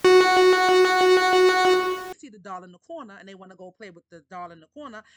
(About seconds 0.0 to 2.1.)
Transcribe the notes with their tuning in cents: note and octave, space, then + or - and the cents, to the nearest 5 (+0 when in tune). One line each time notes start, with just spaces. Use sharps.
F#4 -5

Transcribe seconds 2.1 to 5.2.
see the doll in the corner and they want to go play with the doll in the corner.